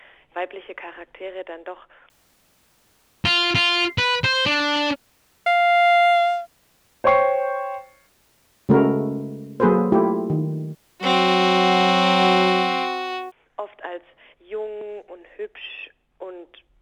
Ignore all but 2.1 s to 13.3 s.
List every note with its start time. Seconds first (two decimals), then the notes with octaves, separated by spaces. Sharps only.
3.25 F4
3.55 F4
3.98 B4
4.24 C5
4.46 D4
5.47 F5
7.04 C5 C#5 G5 C#6 C7
8.69 C#3 G#3 A3 F#4 A#4 B4
9.60 F#3 A#3 G#4 A4 B4 C5
9.92 A3 E4 F4 G4
10.30 D#3
11.03 F#3 C4 F#4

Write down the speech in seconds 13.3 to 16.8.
oft als jung und hübsch und